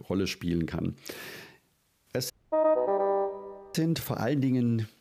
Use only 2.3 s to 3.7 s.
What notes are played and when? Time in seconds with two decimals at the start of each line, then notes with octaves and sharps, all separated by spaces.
2.52 D#4
2.64 D#4
2.75 B2
2.87 G3
2.99 G3